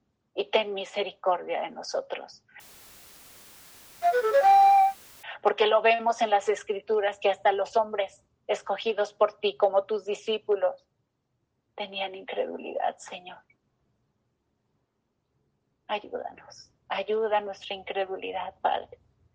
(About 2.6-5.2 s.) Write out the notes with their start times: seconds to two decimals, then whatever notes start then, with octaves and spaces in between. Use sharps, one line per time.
4.02 F5
4.12 B4
4.22 A4
4.32 C#5
4.42 G5